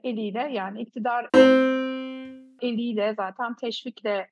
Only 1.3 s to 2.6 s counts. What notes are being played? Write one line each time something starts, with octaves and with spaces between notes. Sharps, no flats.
C4